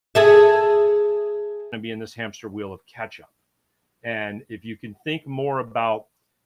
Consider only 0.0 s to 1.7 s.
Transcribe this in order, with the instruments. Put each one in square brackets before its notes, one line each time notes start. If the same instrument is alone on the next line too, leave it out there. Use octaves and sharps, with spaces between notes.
[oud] G#4 A4 E5